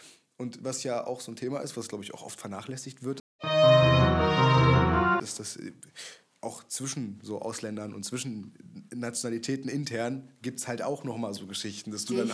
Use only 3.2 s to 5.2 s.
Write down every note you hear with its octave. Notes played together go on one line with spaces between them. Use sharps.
D#3 D#5
C3
E2
F#3
D#3 A#4
C3
E2
F#3
F4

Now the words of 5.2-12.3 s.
ist, dass äh, auch zwischen so Ausländern und zwischen Nationalitäten intern gibt es halt auch nochmal so Geschichten, dass du Definitiv.